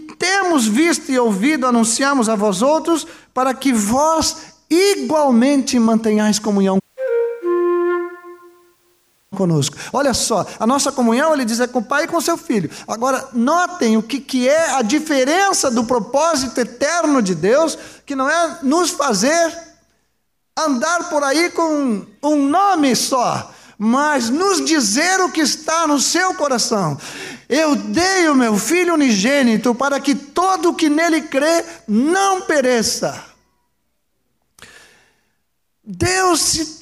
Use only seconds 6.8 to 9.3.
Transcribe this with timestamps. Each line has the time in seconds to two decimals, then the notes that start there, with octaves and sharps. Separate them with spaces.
6.98 C5
7.08 A#4
7.42 F4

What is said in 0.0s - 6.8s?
temos visto e ouvido, anunciamos a vós outros, para que vós igualmente mantenhais comunhão